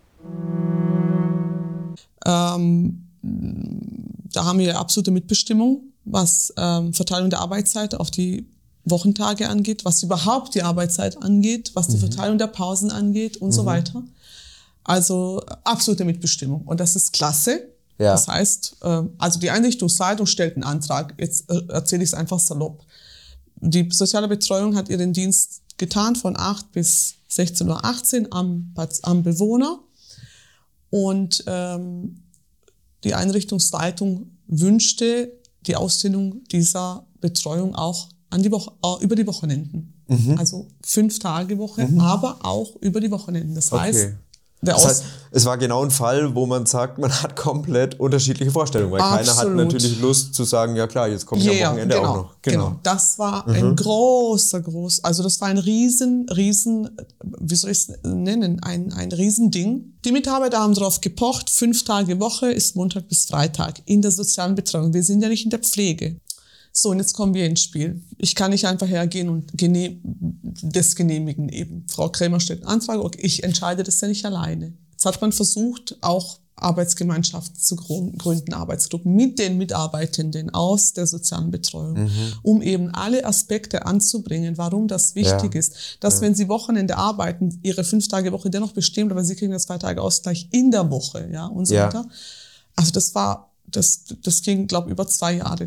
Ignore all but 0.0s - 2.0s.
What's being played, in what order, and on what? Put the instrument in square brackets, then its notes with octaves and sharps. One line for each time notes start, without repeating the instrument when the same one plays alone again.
[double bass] E3 F#3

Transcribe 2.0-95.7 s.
Ähm, da haben wir absolute Mitbestimmung, was ähm, Verteilung der Arbeitszeit auf die Wochentage angeht, was überhaupt die Arbeitszeit angeht, was die Verteilung der Pausen angeht und so weiter. Also äh, absolute Mitbestimmung. Und das ist klasse. Ja. Das heißt, äh, also die Einrichtungsleitung stellt einen Antrag. Jetzt äh, erzähle ich es einfach salopp. Die soziale Betreuung hat ihren Dienst getan von 8 bis 16.18 Uhr am, am Bewohner. Und ähm, die Einrichtungsleitung wünschte die Ausdehnung dieser Betreuung auch an die Woche, äh, über die Wochenenden. Also fünf Tage Woche, aber auch über die Wochenenden. Das heißt, Okay. Das heißt, es war genau ein Fall, wo man sagt, man hat komplett unterschiedliche Vorstellungen, weil keiner hat Absolut. natürlich Lust zu sagen, ja klar, jetzt komme ich Ja, am Wochenende genau, auch noch. Genau. genau. Das war ein großer, groß, also das war ein riesen, riesen, wie soll ich es nennen, ein, ein Riesending. Die Mitarbeiter haben darauf gepocht, fünf Tage Woche ist Montag bis Freitag in der sozialen Betreuung. Wir sind ja nicht in der Pflege. So, und jetzt kommen wir ins Spiel. Ich kann nicht einfach hergehen und gene das genehmigen eben. Frau Krämer stellt Antrag, okay, ich entscheide das ja nicht alleine. Jetzt hat man versucht, auch Arbeitsgemeinschaften zu grün- gründen, Arbeitsgruppen mit den Mitarbeitenden aus der sozialen Betreuung, um eben alle Aspekte anzubringen, warum das wichtig Ja. ist. Dass, wenn sie Wochenende arbeiten, ihre fünf Tage Woche dennoch bestimmt, aber sie kriegen das zwei Tage Ausgleich in der Woche, ja, und so Ja. weiter. Also das war, das, das ging, glaube über zwei Jahre.